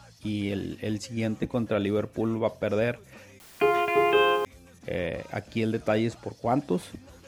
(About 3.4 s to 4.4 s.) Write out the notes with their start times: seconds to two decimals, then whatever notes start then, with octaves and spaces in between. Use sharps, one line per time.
3.61 F4 G#4
3.88 F4
3.95 G#4
4.13 G#4 C5